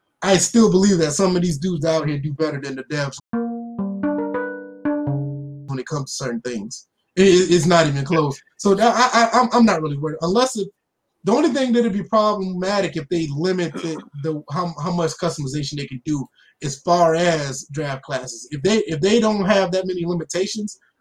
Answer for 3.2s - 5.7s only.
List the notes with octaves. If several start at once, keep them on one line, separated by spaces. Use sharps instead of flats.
A#3
G3
D4
A#4
B4
D4
C#3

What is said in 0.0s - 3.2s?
I still believe that some of these dudes out here do better than the devs